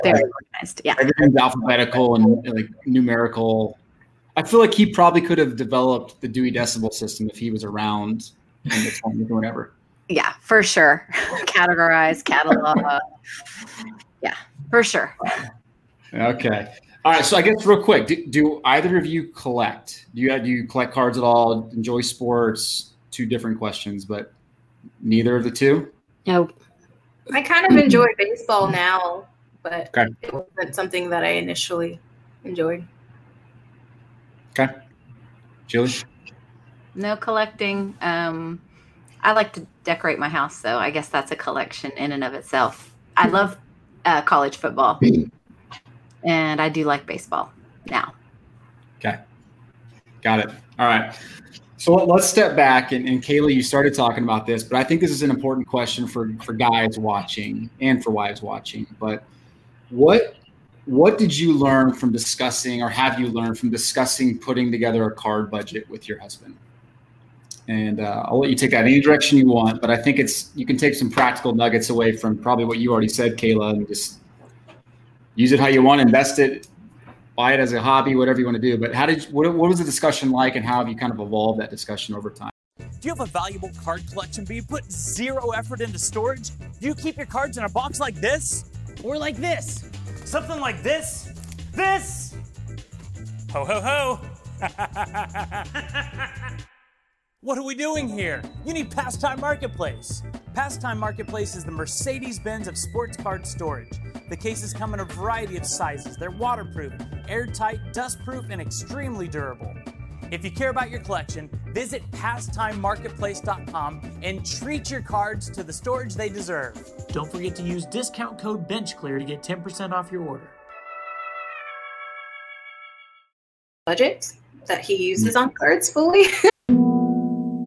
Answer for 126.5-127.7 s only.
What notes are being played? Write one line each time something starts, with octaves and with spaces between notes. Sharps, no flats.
F3 G#3 A#3 B3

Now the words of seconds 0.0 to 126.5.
very organized. Yeah, Everything's alphabetical and like numerical. I feel like he probably could have developed the Dewey Decimal System if he was around in the 20s or whatever. yeah, for sure. Categorize, catalog. yeah, for sure. Okay. All right. So I guess real quick, do, do either of you collect? Do you do you collect cards at all? Enjoy sports? two different questions, but neither of the two. No, I kind of enjoy baseball now, but Okay. it wasn't something that I initially enjoyed. Okay, Julie. No collecting. Um, I like to decorate my house, so I guess that's a collection in and of itself. I love uh, college football, and I do like baseball now. Okay. Got it. All right. So let- let's step back and, and Kayla, you started talking about this, but I think this is an important question for, for guys watching and for wives watching. But what what did you learn from discussing or have you learned from discussing putting together a card budget with your husband? And uh, I'll let you take that any direction you want, but I think it's you can take some practical nuggets away from probably what you already said, Kayla, and just use it how you want, invest it, buy it as a hobby, whatever you want to do. But how did what, what was the discussion like, and how have you kind of evolved that discussion over time? Do you have a valuable card collection but you put zero effort into storage? Do you keep your cards in a box like this? Or like this? Something like this? This? Ho ho ho! what are we doing here? You need Pastime Marketplace. Pastime Marketplace is the Mercedes Benz of sports card storage. The cases come in a variety of sizes. They're waterproof, airtight, dustproof, and extremely durable. If you care about your collection, visit pastimemarketplace.com and treat your cards to the storage they deserve. Don't forget to use discount code BenchClear to get 10% off your order. budget that he uses on cards fully,